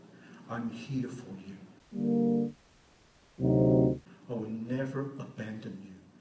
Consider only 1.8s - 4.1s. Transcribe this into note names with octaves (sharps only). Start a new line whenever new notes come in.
D3 G3 A#3
D2 C3 F#3 C4 D#4